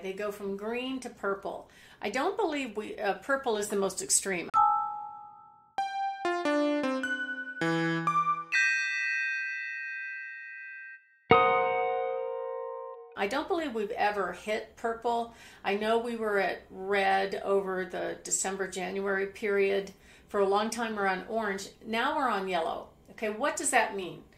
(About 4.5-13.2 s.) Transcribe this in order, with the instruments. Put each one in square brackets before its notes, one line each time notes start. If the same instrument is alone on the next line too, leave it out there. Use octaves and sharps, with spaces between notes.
[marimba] G#5 A5 D#6 E6
[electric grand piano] G5
F4
D4
C4
F#6
E3
D6
[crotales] G6 A#6 B6 D#7 E7
[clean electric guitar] A#4 C5 [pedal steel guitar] F#5 D#6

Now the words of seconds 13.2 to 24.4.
I don't believe we've ever hit purple. I know we were at red over the December January period. For a long time we're on orange. Now we're on yellow. Okay, what does that mean?